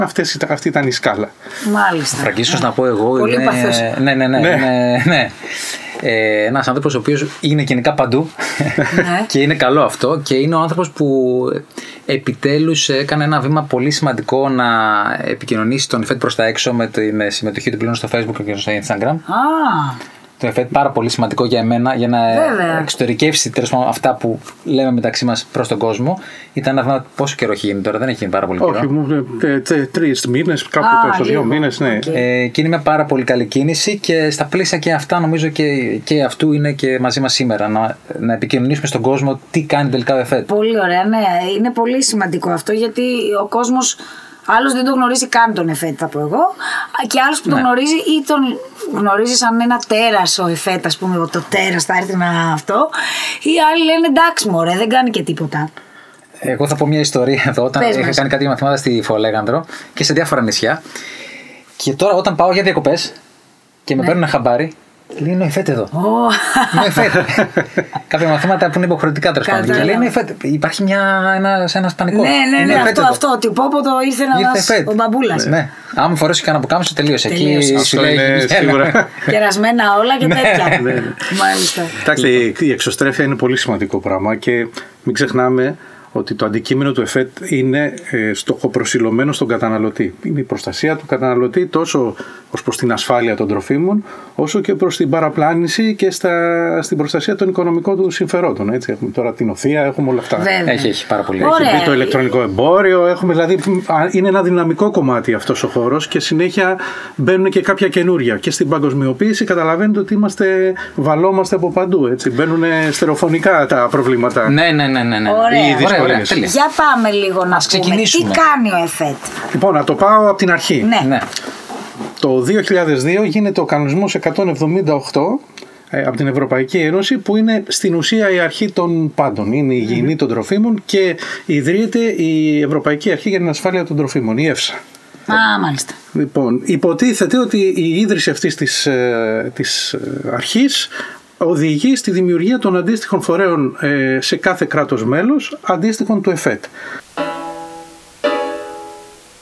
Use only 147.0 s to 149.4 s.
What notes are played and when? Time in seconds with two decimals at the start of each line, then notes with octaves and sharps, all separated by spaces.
147.17 E3 C#4 D5
148.24 C#4 E4 G#4 B4 D5